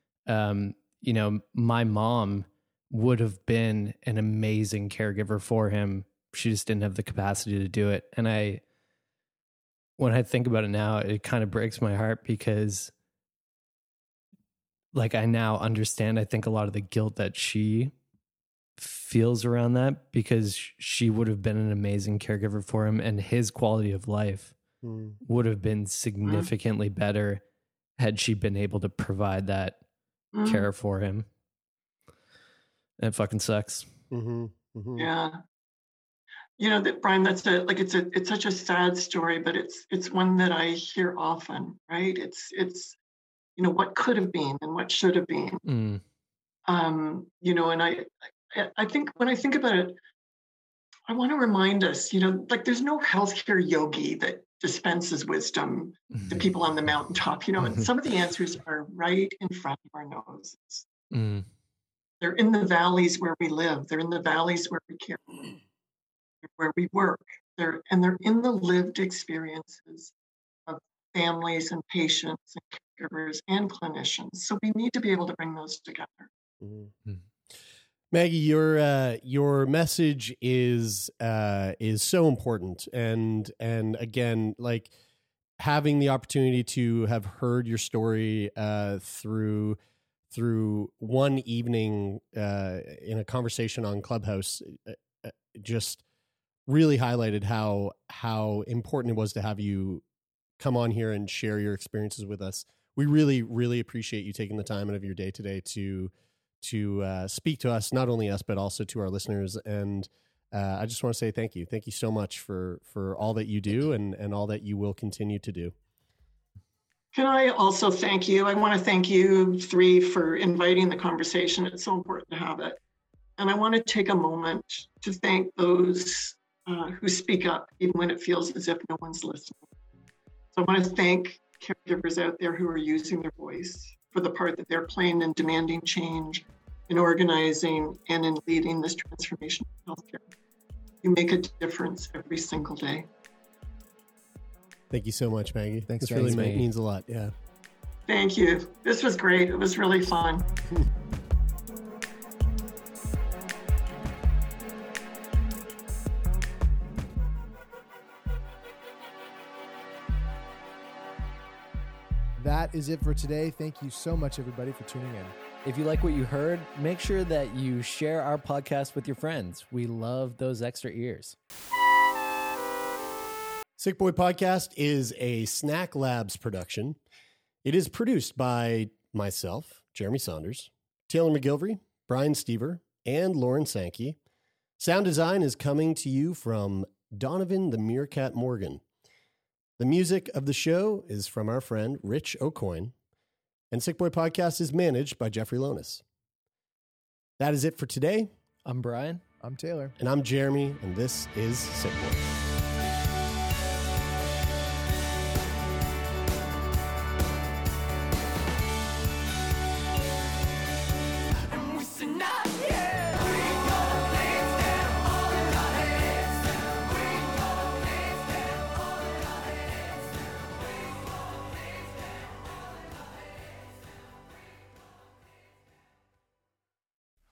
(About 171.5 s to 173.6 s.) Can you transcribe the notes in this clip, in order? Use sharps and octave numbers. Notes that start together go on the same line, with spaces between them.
C4 D#4 G4 B5
A5
B4
A4